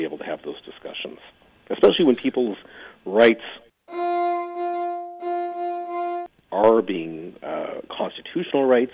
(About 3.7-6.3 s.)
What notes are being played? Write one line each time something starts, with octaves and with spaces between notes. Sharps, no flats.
F4
F4
F4
F4
F4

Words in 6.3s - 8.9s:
are being uh, constitutional rights